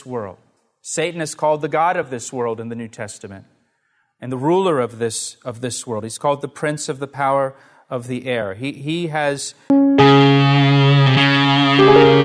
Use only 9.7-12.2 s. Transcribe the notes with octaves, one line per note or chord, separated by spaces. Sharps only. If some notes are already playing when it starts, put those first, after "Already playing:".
Already playing: C#4
C#3 G#4
C3
C#3
G4
G#4
A#4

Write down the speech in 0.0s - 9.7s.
world. Satan is called the God of this world in the New Testament and the ruler of this, of this world. He's called the prince of the power of the air. He, he has